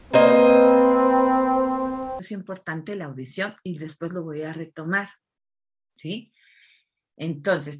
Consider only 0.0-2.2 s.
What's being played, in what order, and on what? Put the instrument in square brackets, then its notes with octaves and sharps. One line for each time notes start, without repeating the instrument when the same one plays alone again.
[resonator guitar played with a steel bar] A#3 C5 D#5 [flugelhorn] C4 [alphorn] B4